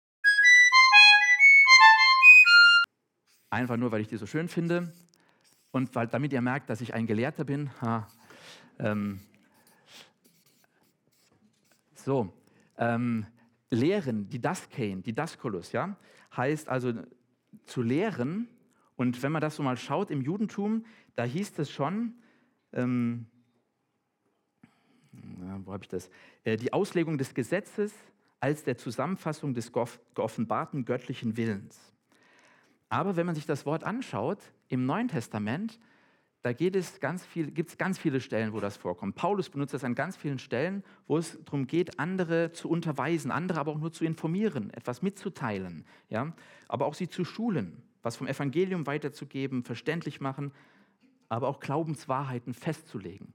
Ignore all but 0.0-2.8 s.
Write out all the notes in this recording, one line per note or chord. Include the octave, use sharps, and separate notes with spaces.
G#6
B6
C6
G#5
B6
C#7
C6
A5
C6
D#7
F6